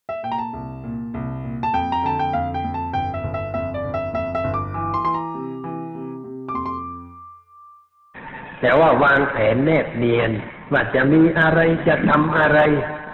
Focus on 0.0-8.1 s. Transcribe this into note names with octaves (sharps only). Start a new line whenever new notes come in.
E5
A#2 G5
A#5
A5
C2
A#2
C2
A#2
A5
F2 G5
A#5
D3 A5
G5
F2 F5
G5
F2
A5
G1 G5
E5
G1
E5
F2 E5
D5
G1
E5
F2 E5
E5
G1
D6
E3
C6
E3 C6
A#5
C3
E3
C3
C3
D6
F2 C6
C6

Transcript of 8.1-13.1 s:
แต่ว่าวางแผนแนบเนียนว่าจะมีอะไรจะทำอะไร